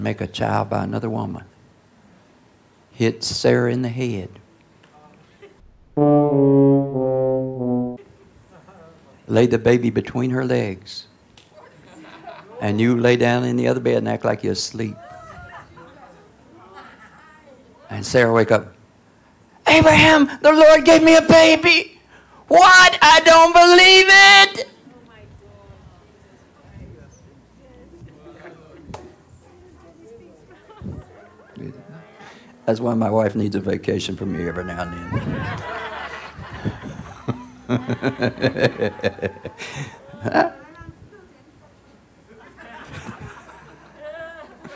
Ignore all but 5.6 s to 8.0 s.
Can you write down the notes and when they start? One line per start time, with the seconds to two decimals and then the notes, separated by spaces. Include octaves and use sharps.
5.97 D3
6.30 C#3
6.92 C3
7.57 B2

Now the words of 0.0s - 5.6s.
make a child by another woman. Hit Sarah in the head.